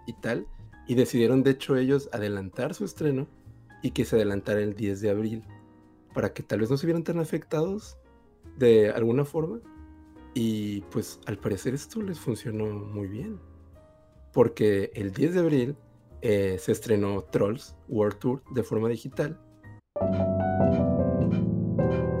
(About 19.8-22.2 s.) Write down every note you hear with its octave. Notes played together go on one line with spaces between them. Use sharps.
D5
G1 F#2 F#3 E5
E5
F#5
F#1 E2 C3 G3 B3 E5
D5
C5
B1 A2 E3
E2 B2 G3 B3 C5